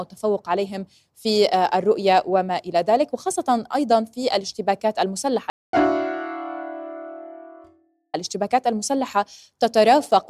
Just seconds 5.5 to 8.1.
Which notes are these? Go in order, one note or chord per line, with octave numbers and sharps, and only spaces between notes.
D4 E4 F#4 F5 F#5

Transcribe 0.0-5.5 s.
أو تفوق عليهم في آه، الرؤية وما إلى ذلك. وخاصة أيضا في الاشتباكات المسلحة،